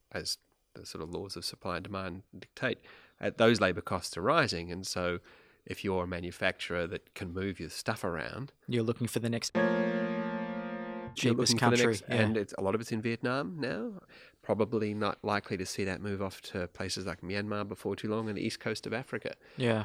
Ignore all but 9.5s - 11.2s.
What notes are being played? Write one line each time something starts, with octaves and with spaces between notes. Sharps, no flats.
F3 A3 A#3 C#5 G#6